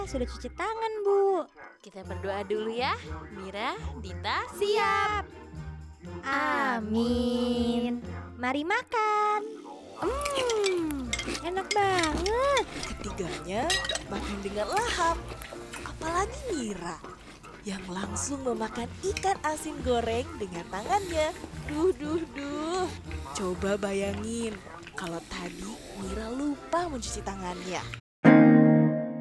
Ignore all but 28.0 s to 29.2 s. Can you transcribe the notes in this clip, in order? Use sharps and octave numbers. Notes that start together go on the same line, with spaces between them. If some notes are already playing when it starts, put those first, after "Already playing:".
D#3 A#3 C4 C#4 D#4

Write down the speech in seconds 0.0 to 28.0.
sudah cuci tangan, Bu. Kita berdoa dulu ya. Mira, Dita, Siap. Amin. Mari makan. Hmm, enak banget. Ketiganya makan dengan lahap. Apalagi Mira yang langsung memakan ikan asin goreng dengan tangannya. Duh, duh, duh. Coba bayangin kalau tadi Mira lupa mencuci tangannya.